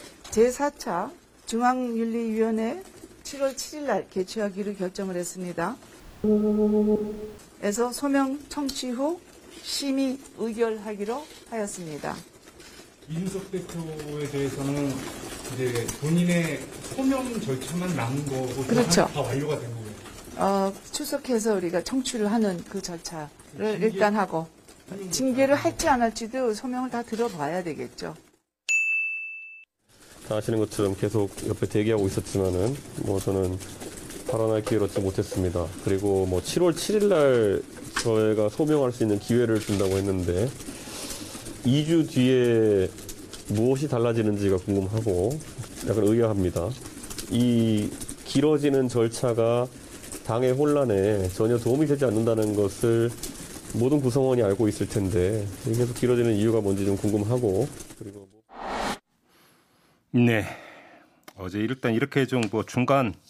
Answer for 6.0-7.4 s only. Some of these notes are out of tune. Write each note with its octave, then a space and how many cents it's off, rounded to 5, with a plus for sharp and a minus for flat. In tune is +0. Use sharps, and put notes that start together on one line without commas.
G#3 +35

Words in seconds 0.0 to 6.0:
제4차 중앙윤리위원회 7월 7일 날 개최하기로 결정을 했습니다.